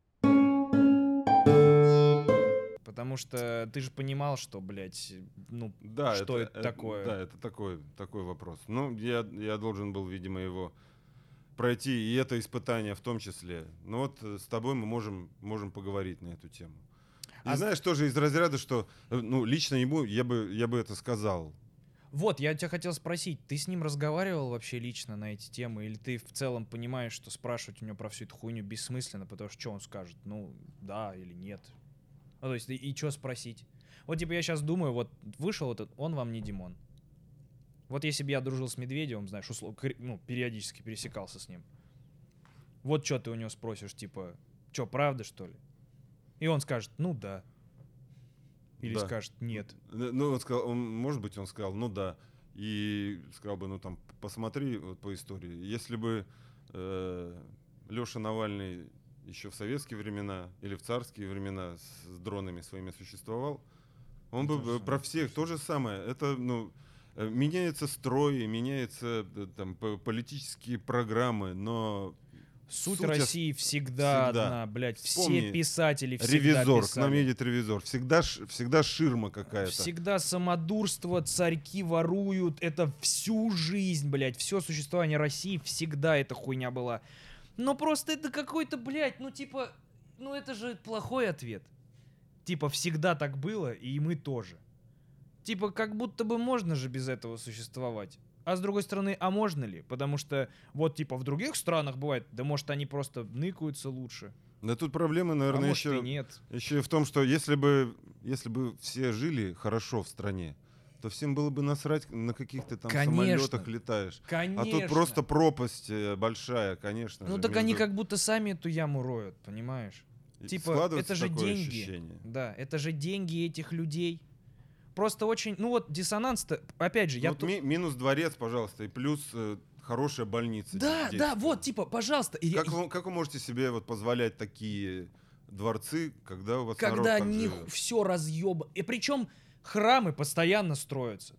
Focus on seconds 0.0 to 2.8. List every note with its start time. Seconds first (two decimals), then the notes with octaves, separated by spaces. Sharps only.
0.24 C#4
0.73 C#4
1.27 G5
1.46 D3
2.28 C5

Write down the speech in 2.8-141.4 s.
Потому что ты же понимал, что, блядь, ну, Да, что это, такое? Да, это такой, такой вопрос. Ну, я, я должен был, видимо, его пройти, и это испытание в том числе. Ну вот э, с тобой мы можем, можем поговорить на эту тему. И А- знаешь, тоже из разряда, что, э, ну, лично ему я бы, я бы это сказал. Вот, я тебя хотел спросить, ты с ним разговаривал вообще лично на эти темы, или ты в целом понимаешь, что спрашивать у него про всю эту хуйню бессмысленно, потому что что он скажет, ну, да или нет. Ну, то есть, и, и что спросить? Вот, типа, я сейчас думаю, вот, вышел этот, он вам не Димон. Вот если бы я дружил с Медведевым, знаешь, услов, ну, периодически пересекался с ним. Вот что ты у него спросишь, типа, что, правда, что ли? И он скажет, ну да. Или Да. скажет, нет. Э, Ну, он сказал, он, может быть, он сказал, ну да. И сказал бы, ну там, посмотри вот, по истории. Если бы Леша Навальный еще в советские времена или в царские времена с, с дронами своими существовал, он бы же э, про всех то же самое. Это, ну, э, меняется строй, меняются э, там по- политические программы, но Суть, Суть ос- России всегда, всегда. одна, блядь. Вспомни, все писатели всегда ревизор, к писали. нам едет ревизор. Всегда, всегда ширма какая-то. Всегда самодурство, царьки воруют. Это всю жизнь, блядь. Все существование России всегда эта хуйня была. Но просто это какой-то, блядь, ну типа... Ну это же плохой ответ. Типа всегда так было, и мы тоже. Типа как будто бы можно же без этого существовать. А с другой стороны, а можно ли? Потому что вот типа в других странах бывает, да может они просто ныкаются лучше. Да тут проблема, а наверное, может еще, и нет. еще и в том, что если бы, если бы все жили хорошо в стране, то всем было бы насрать, на каких-то там Конечно. самолетах летаешь. Конечно. А тут просто пропасть э, большая, конечно. Ну же, так они между- как будто сами эту яму роют, понимаешь? и Типа, это же деньги. ощущение. Да, это же деньги этих людей. Просто очень, ну вот диссонанс-то, опять же, я вот тут- ми- минус дворец, пожалуйста, и плюс э, хорошая больница. Да, здесь. да, вот, типа, пожалуйста. И я- Как вы, как вы можете себе вот позволять такие дворцы, когда у вас народ когда так них живет? все разъеба. И причем храмы постоянно строятся.